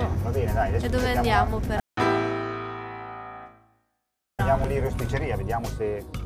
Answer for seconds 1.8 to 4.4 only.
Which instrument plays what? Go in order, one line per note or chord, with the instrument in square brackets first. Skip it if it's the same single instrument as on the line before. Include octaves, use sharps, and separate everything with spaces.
[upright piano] A1 B3 E4 G4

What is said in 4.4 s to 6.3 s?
Andiamo lì in rosticceria, vediamo se,